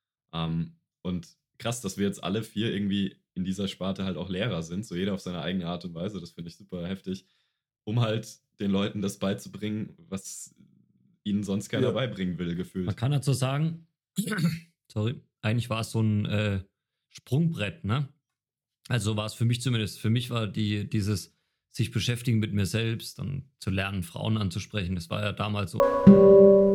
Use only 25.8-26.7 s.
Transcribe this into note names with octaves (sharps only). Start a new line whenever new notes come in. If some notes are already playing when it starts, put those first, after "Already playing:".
Already playing: B4 C#5
G3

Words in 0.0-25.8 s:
Ähm, und krass, dass wir jetzt alle vier irgendwie in dieser Sparte halt auch Lehrer sind, so jeder auf seine eigene Art und Weise. Das finde ich super heftig, um halt den Leuten das beizubringen, was ihnen sonst keiner ja. beibringen will, gefühlt. Man kann dazu sagen, sorry, eigentlich war es so ein äh, Sprungbrett, ne? Also war es für mich zumindest. Für mich war die, dieses sich beschäftigen mit mir selbst und zu lernen, Frauen anzusprechen, das war ja damals so